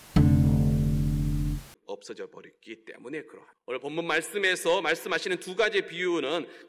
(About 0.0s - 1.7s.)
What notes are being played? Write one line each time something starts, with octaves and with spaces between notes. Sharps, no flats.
F1 D3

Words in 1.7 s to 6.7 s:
없어져 버렸기 때문에 그러한. 오늘 본문 말씀에서 말씀하시는 두 가지 비유는